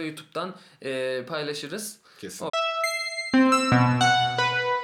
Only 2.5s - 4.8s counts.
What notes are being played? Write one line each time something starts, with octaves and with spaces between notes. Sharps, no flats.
E5
C7
C4
E6
B2
F#5
B4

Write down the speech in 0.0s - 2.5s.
YouTube'dan e, paylaşırız. Kesinlikle.